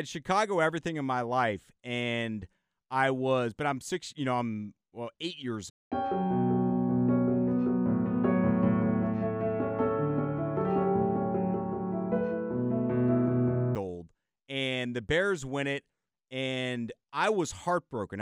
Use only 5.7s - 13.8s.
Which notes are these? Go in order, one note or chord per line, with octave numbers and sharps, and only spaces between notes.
C#4 G5
F#3
B2
F#3
B2
B2
C#4
F#3
B3
F#3
A2
B3
F#3 C#5
A2
A2
A2
A3
A3
A3
C#4
C#4 A4
D3
C#4
E4
F#3 A4
G4
C#4
G4
A2
C#4
F#3
F#3
F#3
E4
A3 B4
E4
B2
A3
B2
E4
B2
B2